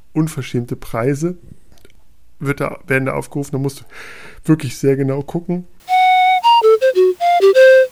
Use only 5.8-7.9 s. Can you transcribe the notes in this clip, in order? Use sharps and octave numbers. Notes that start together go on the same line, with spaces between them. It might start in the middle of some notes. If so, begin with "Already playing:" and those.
F#5
A#5
A4
C5
F#4
F5
G4
C5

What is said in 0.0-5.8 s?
unverschämte Preise wird da, werden da aufgerufen. Da musst du wirklich sehr genau gucken.